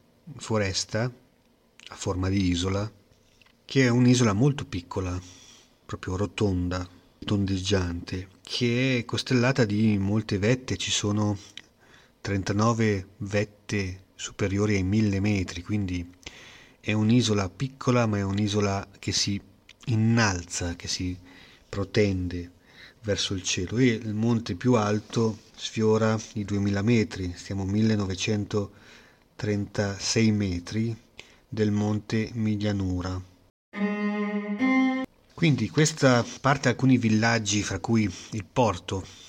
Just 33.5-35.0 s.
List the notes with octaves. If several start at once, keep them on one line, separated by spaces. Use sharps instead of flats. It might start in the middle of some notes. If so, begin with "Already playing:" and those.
G#3
C4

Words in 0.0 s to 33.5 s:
foresta a forma di isola che è un'isola molto piccola proprio rotonda tondeggiante che è costellata di molte vette. Ci sono 39 vette superiori ai 1000 metri quindi è un'isola piccola ma è un'isola che si innalza che si protende verso il cielo e il monte più alto sfiora i 2000 metri, stiamo a 1936 metri del monte Miglianura.